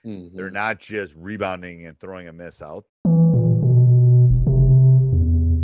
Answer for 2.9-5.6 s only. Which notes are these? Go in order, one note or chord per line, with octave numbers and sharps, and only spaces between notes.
E3
A#2
B2
E1
C3
E2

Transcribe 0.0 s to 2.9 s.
They're Mhm. not just rebounding and throwing a miss out.